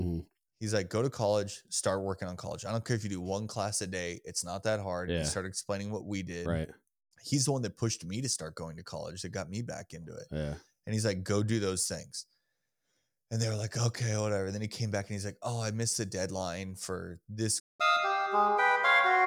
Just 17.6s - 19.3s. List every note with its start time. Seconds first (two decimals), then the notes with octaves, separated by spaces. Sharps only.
17.80 D#5 F5 D#6 E6
18.04 G4
18.33 G#3
18.58 B4 G5
18.84 C#5 F5 C6
19.04 F#4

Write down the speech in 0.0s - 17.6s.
Mhm. He's like, go to college, start working on college. I don't care if you do one class a day, it's not that hard. Yeah. He started explaining what we did. Right. He's the one that pushed me to start going to college that got me back into it. Yeah. And he's like, go do those things. And they were like, okay, whatever. And then he came back and he's like, oh, I missed the deadline for this